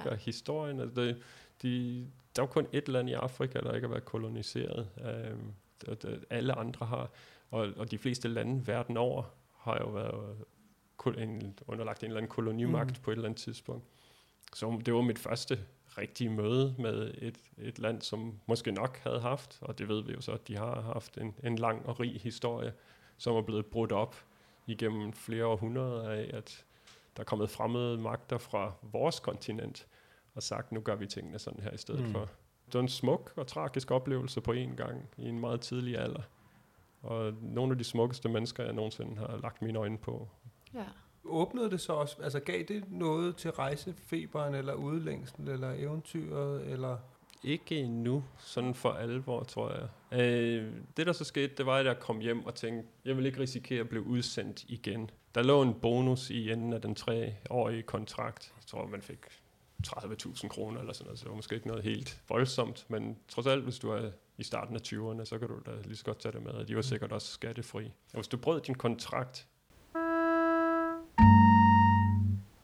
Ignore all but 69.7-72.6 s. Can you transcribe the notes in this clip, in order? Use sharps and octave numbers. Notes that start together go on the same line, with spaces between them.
E4
G2 A3 A#5